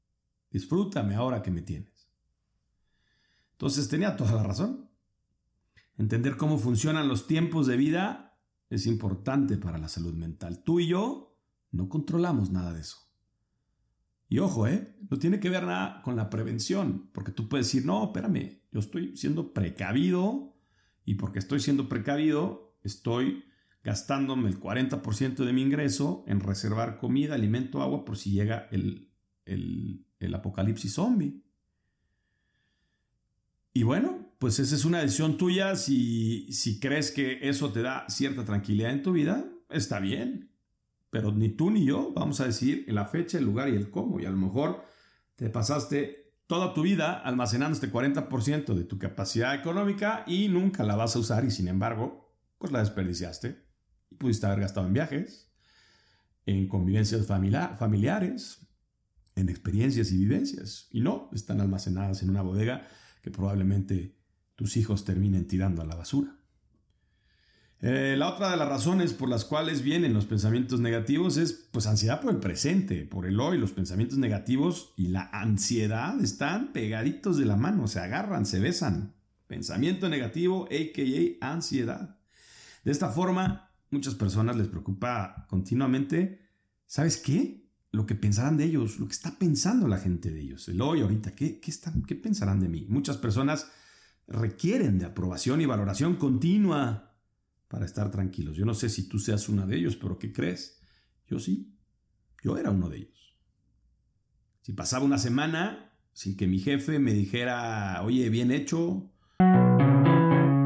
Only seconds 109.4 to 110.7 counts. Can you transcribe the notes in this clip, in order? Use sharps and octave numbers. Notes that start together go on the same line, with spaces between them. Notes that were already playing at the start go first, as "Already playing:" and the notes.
Already playing: F#3
B2
C#3
E3
C#3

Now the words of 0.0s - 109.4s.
disfrútame ahora que me tienes. Entonces tenía toda la razón. Entender cómo funcionan los tiempos de vida es importante para la salud mental. Tú y yo no controlamos nada de eso. Y ojo, ¿eh? No tiene que ver nada con la prevención, porque tú puedes decir, no, espérame, yo estoy siendo precavido y porque estoy siendo precavido, estoy gastándome el 40% de mi ingreso en reservar comida, alimento, agua por si llega el, el, el apocalipsis zombie. Y bueno, pues esa es una decisión tuya. Si, si crees que eso te da cierta tranquilidad en tu vida, está bien. Pero ni tú ni yo vamos a decir la fecha, el lugar y el cómo. Y a lo mejor te pasaste toda tu vida almacenando este 40% de tu capacidad económica y nunca la vas a usar y sin embargo, pues la desperdiciaste. Y pudiste haber gastado en viajes, en convivencias familiares, en experiencias y vivencias. Y no, están almacenadas en una bodega que probablemente tus hijos terminen tirando a la basura. Eh, la otra de las razones por las cuales vienen los pensamientos negativos es pues ansiedad por el presente, por el hoy. Los pensamientos negativos y la ansiedad están pegaditos de la mano, se agarran, se besan. Pensamiento negativo, a.k.a. ansiedad. De esta forma, muchas personas les preocupa continuamente, ¿sabes qué? Lo que pensarán de ellos, lo que está pensando la gente de ellos, el hoy, ahorita, ¿qué, qué, están, qué pensarán de mí? Muchas personas requieren de aprobación y valoración continua para estar tranquilos. Yo no sé si tú seas uno de ellos, pero ¿qué crees? Yo sí, yo era uno de ellos. Si pasaba una semana sin que mi jefe me dijera, oye, bien hecho,